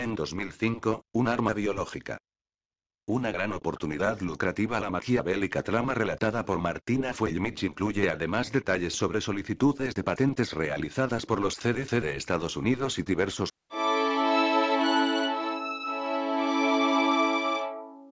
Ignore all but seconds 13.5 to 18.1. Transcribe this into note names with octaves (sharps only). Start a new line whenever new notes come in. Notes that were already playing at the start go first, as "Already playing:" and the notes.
C#4 E4 A4 D6
E6
F#6
E6
C#4 E4 A4
D6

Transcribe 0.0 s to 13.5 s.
en 2005, un arma biológica. Una gran oportunidad lucrativa La maquiavélica trama relatada por Martina Fuellmich incluye además detalles sobre solicitudes de patentes realizadas por los CDC de Estados Unidos y diversos